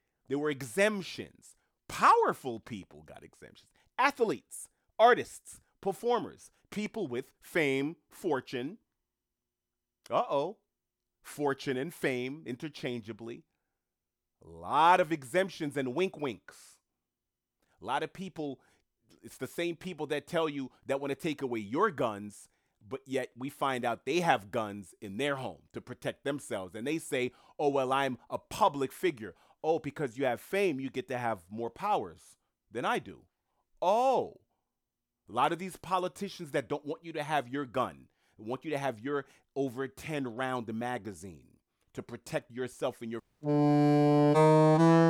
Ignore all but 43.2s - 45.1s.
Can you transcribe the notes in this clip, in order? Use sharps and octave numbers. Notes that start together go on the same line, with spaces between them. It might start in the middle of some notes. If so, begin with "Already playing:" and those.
D3
D#3
E3